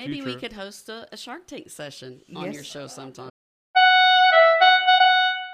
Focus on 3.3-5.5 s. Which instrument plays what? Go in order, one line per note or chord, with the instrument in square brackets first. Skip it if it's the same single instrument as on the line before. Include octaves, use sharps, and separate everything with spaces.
[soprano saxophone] F#5
E5
F#5
F#5
F#5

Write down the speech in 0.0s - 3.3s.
Maybe future. we could host a, a Shark Tank session on Yes. your show sometime.